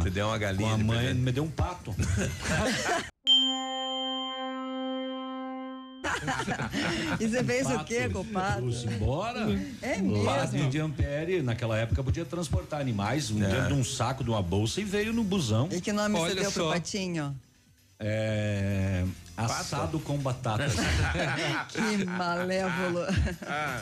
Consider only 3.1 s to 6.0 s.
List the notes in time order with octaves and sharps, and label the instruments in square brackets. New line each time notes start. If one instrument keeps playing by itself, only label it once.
[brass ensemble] C4 [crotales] G7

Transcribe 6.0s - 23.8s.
E você fez o Pato. quê, compadre? Trouxe embora. É Lá mesmo? de Ampere, naquela época podia transportar animais um dentro de um saco, de uma bolsa e veio no busão. E que nome Olha você deu pro só. patinho? É, assado com batatas. Que malévolo.